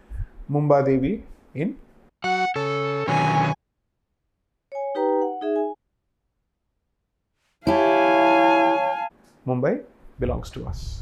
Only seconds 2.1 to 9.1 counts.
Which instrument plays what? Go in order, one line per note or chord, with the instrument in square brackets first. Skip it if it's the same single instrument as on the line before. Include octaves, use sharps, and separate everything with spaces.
[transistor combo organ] F#3 F#4 [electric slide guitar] F#5
[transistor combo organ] C#3 [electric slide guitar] A4
[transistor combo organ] B2 C#4 [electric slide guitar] D3 D#3 F#3 [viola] G#5
[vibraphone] C#5 G#5
D#4 G4 B4 G5 A#5
F#5
D#4 G#4 E5
G#5
[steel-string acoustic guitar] E4 G4 [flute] C#5 [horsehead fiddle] F5 G#5 [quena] A5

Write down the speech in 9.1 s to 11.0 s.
mumbai belongs to us